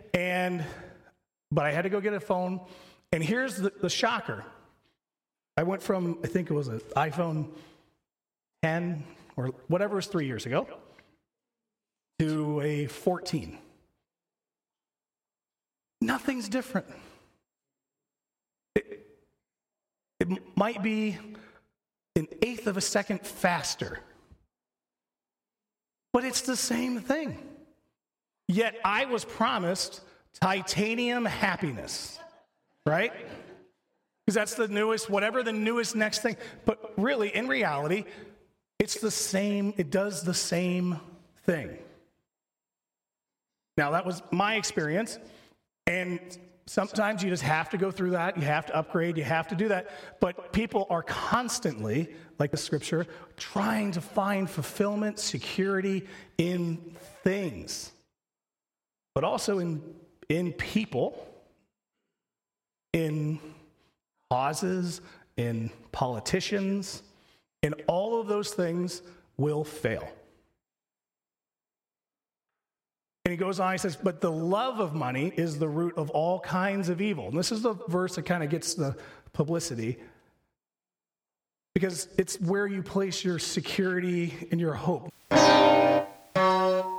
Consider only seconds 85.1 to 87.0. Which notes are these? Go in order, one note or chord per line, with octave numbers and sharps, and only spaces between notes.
G2 C3 D#4
F#3